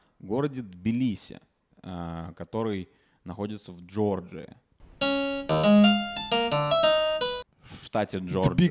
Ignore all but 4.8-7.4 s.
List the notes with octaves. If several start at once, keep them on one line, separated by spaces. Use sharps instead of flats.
C#4
D#2
G#3
F5
A5
A#3
D3
E5
D#4
B4